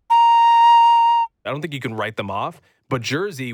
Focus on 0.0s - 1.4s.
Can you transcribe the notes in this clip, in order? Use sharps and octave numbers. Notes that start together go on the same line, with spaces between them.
A#5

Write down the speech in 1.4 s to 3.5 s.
don't think you can write them off. But Jersey,